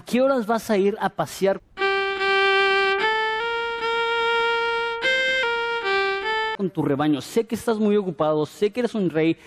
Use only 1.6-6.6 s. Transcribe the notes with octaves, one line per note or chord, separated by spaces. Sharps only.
G4
G4
A4
A#4
A#4
C5
A#4
G4
A4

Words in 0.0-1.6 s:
qué horas vas a ir a pasear